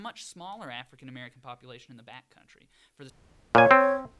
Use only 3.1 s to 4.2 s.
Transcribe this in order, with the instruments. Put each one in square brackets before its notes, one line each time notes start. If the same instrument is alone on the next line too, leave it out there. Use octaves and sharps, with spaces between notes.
[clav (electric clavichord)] A#2 G#5 [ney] C#5
[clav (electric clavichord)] C4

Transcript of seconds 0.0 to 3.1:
a much smaller African American population in the back country for the